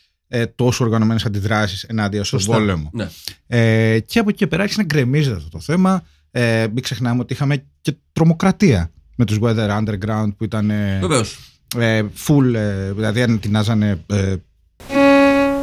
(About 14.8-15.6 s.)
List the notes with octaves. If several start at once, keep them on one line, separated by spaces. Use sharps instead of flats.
C#4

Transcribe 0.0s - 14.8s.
ε, τόσο οργανωμένες αντιδράσεις ενάντια στον Σωστά. πόλεμο. Ναι. Ε, και από εκεί και πέρα άρχισε να γκρεμίζεται αυτό το θέμα. Ε, μην ξεχνάμε ότι είχαμε και τρομοκρατία με τους Weather Underground που ήταν ε, Βεβαίως. Ε, full, ε, δηλαδή ανετινάζανε ε,